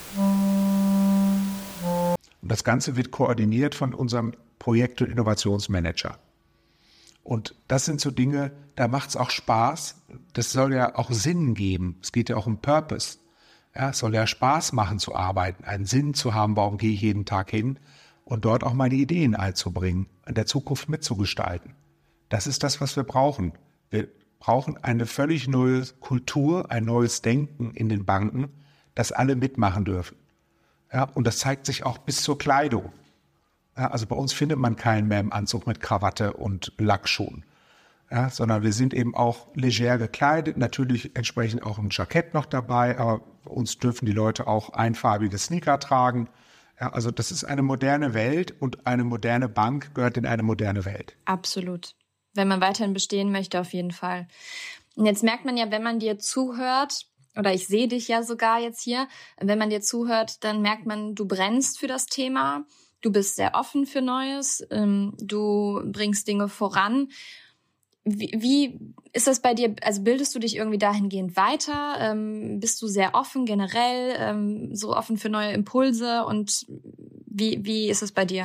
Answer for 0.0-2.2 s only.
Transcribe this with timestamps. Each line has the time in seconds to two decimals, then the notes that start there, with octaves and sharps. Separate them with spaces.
0.12 G3
1.75 F3